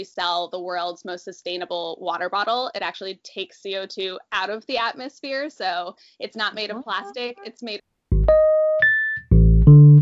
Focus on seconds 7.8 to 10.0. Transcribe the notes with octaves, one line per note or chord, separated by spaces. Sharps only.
G#1
D#5
A6
A1
D3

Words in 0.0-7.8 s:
sell the world's most sustainable water bottle. It actually takes CO2 out of the atmosphere. So it's not made of plastic, it's made